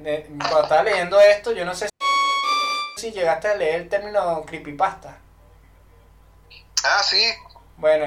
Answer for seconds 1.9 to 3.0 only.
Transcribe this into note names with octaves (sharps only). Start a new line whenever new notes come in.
C#6
D6